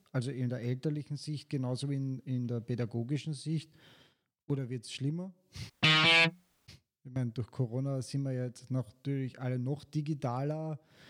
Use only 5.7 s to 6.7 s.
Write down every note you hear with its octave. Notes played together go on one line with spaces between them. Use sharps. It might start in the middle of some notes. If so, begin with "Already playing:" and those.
D#3
E3